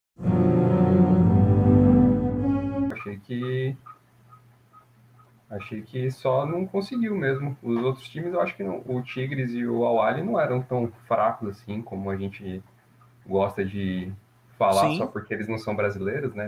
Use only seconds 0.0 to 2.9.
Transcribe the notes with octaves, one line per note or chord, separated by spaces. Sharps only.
F#2 B2 D3 F3 F#3
A1 G2 D3 G3 B3
C#4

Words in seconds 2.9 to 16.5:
Achei que achei que só não conseguiu mesmo. Os outros times, eu acho que não. O Tigres e o Awali não eram tão fracos assim como a gente gosta de falar Sim. só porque eles não são brasileiros, né?